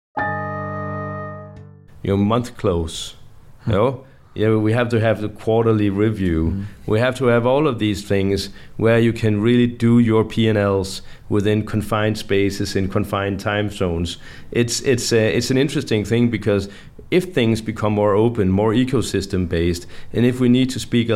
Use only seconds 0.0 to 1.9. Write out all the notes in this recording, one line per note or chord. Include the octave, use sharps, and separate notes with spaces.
G2 D3 D#5 G#5 A6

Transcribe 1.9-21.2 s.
You know, month close. You know, yeah, we have to have the quarterly review. Mm. We have to have all of these things where you can really do your P&Ls within confined spaces in confined time zones. It's it's a, it's an interesting thing because if things become more open, more ecosystem based, and if we need to speak a